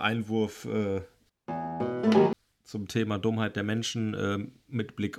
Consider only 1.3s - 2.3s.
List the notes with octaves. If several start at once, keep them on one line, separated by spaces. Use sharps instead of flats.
E2
B2
A3 B3
D#3 F#3 A#3 G4 B4 G#5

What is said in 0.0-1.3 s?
Einwurf äh,